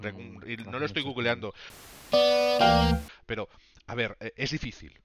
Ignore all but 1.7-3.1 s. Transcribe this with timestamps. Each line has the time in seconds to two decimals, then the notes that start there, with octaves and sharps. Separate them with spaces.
2.13 B3 D5
2.61 D2 E3 A#3 F5 G5